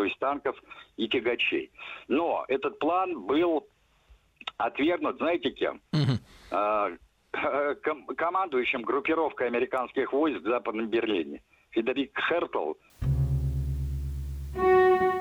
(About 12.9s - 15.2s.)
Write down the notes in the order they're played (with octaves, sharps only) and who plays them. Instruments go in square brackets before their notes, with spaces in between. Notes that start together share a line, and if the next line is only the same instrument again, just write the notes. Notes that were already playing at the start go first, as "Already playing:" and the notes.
[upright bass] C#2 C3
[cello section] F#4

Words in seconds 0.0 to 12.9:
есть танков и тягачей. Но этот план был отвергнут, знаете кем? Угу. Ком- командующим группировкой американских войск в Западном Берлине. Федерик Хертл,